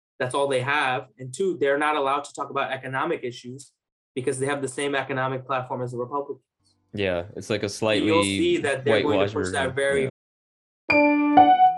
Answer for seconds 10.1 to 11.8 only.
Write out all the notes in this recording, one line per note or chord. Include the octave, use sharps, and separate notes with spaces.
D4 D7
F#5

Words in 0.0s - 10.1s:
that's all they have, and two, they're not allowed to talk about economic issues because they have the same economic platform as the Republicans. Yeah, it's like a slightly You'll see that they're going to push version. that very Yeah.